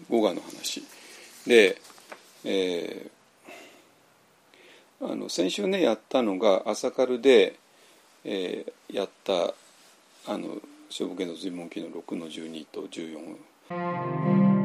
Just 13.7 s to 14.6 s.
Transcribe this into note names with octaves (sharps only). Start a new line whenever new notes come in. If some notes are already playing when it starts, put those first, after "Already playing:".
Already playing: F3
C3 D#3
F3 G3